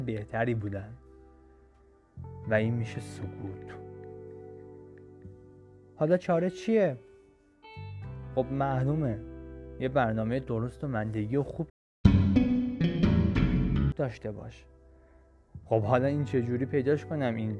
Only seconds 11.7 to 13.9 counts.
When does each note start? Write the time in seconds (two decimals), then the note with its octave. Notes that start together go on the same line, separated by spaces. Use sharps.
12.05 F#2 G3 C#4
12.36 B3 C#4
12.81 E3 F3
13.03 E2 A2 E3 G3
13.35 F1 B1 F2 C#3
13.75 C#2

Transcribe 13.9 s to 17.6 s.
داشته باش. خب حالا این چجوری پیداش کنم این